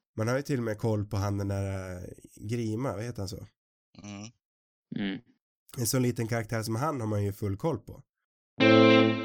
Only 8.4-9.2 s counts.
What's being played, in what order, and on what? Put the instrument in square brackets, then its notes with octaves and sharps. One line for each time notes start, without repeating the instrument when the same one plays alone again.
[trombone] A2 [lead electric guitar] C4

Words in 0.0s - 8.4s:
man har ju till och med koll på han den där eh, Grima, vad heter han så? Mm. Mm. En sån liten karaktär som han har man ju full koll på.